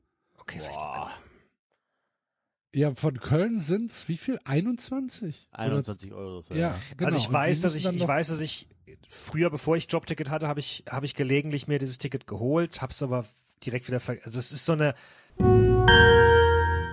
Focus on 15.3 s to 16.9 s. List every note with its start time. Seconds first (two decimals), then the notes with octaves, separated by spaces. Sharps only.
15.40 A1 B2 F#4
15.88 E2 A#4 A#5 G6 G#6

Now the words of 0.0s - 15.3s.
okay, vielleicht, Ja, von Köln sind's wie viel? 21? Oder- 21 Euro. So, Ja, genau. also ich weiß, dass ich, ich weiß, dass ich früher, bevor ich Jobticket hatte, habe ich, habe ich gelegentlich mir dieses Ticket geholt, hab's aber direkt wieder ver also es ist so eine,